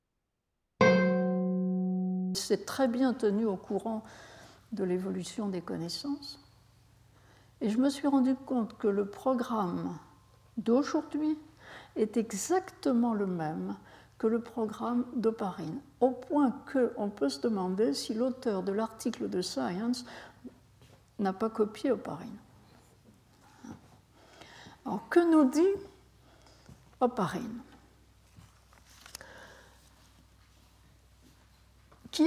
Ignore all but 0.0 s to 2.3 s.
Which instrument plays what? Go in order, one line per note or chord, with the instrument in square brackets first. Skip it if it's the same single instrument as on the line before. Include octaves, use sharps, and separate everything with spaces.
[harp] F#3 [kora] C5